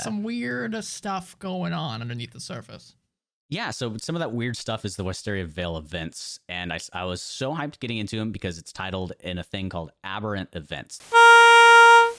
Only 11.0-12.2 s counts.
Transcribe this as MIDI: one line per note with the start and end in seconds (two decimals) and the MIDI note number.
11.14 12.07 70